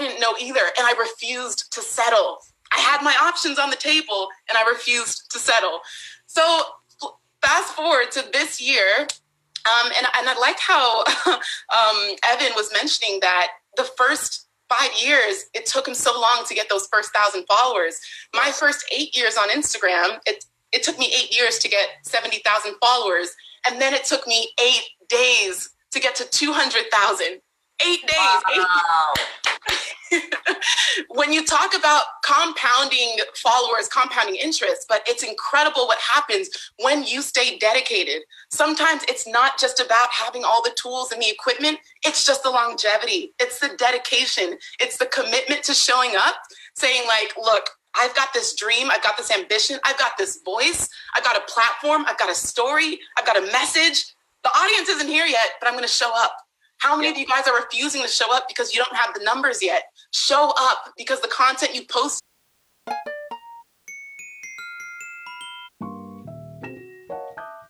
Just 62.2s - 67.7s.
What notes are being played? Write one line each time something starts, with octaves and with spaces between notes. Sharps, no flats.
F5 G#5
D5
A#5
C#7
D#7
C7
F6
C7
E7
B5
G7
G2 A#3 F5 C6 C#6
D#1 E5
B2 C4 G#4 A#6 E7
F#4
A#4 C#5 D#5 F5 F#5 A5
E5 A5 D6 D#6 F#6 G6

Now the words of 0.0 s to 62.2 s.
didn't know either. And I refused to settle. I had my options on the table and I refused to settle. So fast forward to this year, um, and, and I like how um, Evan was mentioning that the first five years, it took him so long to get those first thousand followers. My first eight years on Instagram, it, it took me eight years to get 70,000 followers. And then it took me eight days to get to 200,000. Eight days. Wow. Eight, when you talk about compounding followers, compounding interest, but it's incredible what happens when you stay dedicated. Sometimes it's not just about having all the tools and the equipment, it's just the longevity, it's the dedication, it's the commitment to showing up, saying, like, look, I've got this dream, I've got this ambition, I've got this voice, I've got a platform, I've got a story, I've got a message. The audience isn't here yet, but I'm going to show up. How many yeah. of you guys are refusing to show up because you don't have the numbers yet? Show up because the content you post